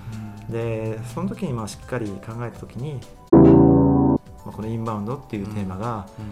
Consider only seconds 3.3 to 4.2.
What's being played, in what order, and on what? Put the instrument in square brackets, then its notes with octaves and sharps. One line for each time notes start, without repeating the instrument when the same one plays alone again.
[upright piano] E2 C#3 E3 G3 E4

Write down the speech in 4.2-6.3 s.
まあ、このインバウンドっていうテーマが、